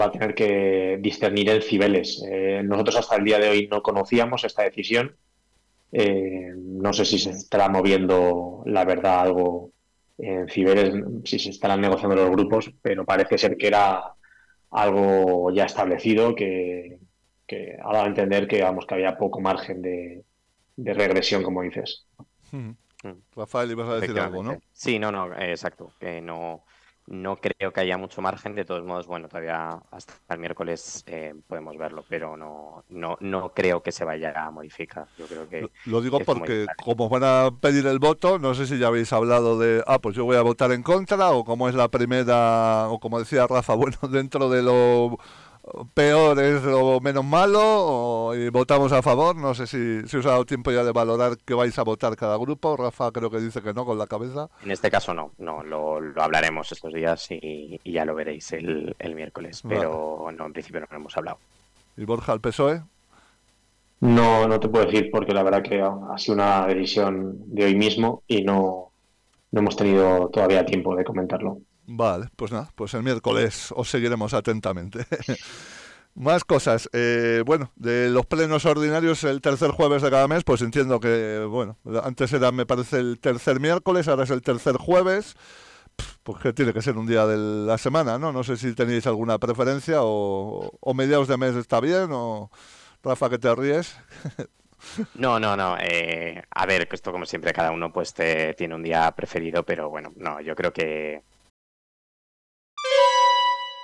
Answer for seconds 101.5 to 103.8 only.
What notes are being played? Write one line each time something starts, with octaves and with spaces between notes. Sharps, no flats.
D6
C5
C#5
B5